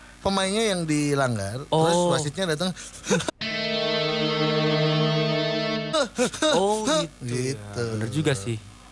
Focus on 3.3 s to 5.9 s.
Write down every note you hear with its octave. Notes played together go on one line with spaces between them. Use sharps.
D#3 A3 D#4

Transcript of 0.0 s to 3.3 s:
pemainnya yang dilanggar, terus Oh. wasitnya datang.